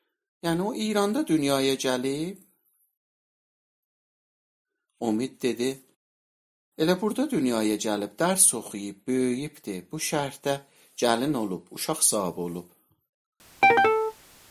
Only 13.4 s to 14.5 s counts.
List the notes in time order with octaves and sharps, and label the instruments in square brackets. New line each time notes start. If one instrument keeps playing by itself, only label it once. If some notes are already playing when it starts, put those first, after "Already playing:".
[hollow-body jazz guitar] G5
A#4
G5
A4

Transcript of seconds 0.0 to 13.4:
Yəni o İranda dünyaya gəlib? Ümmid dedi: "Elə burada dünyaya gəlib, dərs oxuyub, böyüyübdür. Bu şəhərdə gəlin olub, uşaq sahibi olub."